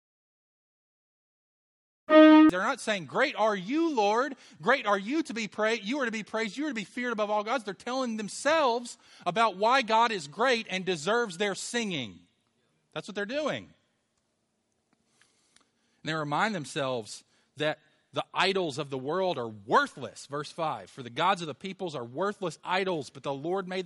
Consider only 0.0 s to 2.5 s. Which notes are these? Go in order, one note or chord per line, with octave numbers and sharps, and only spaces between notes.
D#4